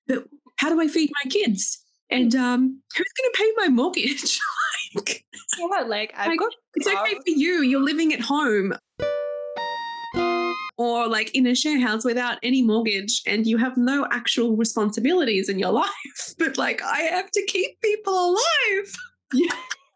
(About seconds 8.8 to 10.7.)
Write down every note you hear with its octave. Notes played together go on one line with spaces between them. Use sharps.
B4 D5
A#5
B3 F4 F5 C6 D#6